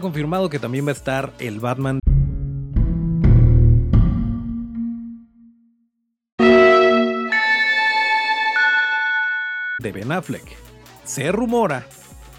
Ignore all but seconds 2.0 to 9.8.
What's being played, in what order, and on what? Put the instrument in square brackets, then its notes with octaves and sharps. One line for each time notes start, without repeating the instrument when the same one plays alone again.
[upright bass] C#3
E3
D#1
A#3
[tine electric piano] A#3 F#4 [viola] E5
[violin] A5 [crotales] A6 C#7
[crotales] F#6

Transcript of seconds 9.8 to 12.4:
de Ben Affleck. Se rumora,